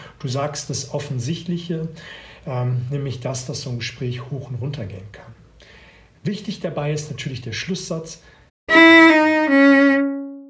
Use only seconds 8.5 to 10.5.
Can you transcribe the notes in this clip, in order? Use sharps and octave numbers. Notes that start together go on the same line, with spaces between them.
E4
D#4
C#4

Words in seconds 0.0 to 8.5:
Du sagst das Offensichtliche, ähm, nämlich das, dass so ein Gespräch hoch und runter gehen kann. Wichtig dabei ist natürlich der Schlusssatz.